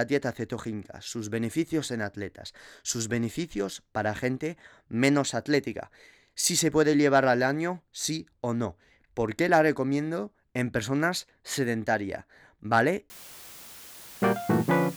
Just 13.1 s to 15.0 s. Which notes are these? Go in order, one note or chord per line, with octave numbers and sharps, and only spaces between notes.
A#2 G3 A#3 F#4 D5 G6
F5
G2 A#2 E3 A3 F#4
D3 F3 C#4 D4 B4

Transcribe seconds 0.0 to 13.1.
dieta cetogénica, sus beneficios en atletas, sus beneficios para gente menos atlética, si se puede llevar al año, sí o no, por qué la recomiendo en personas sedentarias, ¿vale?